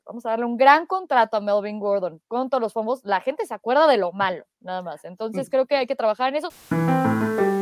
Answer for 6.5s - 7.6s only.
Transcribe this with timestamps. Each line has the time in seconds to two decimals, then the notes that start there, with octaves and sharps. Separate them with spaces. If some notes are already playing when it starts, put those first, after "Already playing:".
6.71 E3
6.88 C4
7.04 A2
7.21 A3
7.38 G3